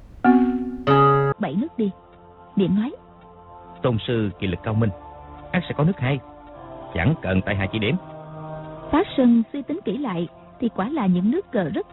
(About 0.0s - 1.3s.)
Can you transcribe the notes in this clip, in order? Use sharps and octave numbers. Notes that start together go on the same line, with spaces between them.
B3 C4 F#4
C#3 G#4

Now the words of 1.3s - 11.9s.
bảy nước đi. Miệng nói tôn sư kỳ lực cao minh. Ắt sẽ có nước hay chẳng cần tại hạ chỉ điểm. Phá sơn suy tính kỹ lại thì quả là những nước cờ rất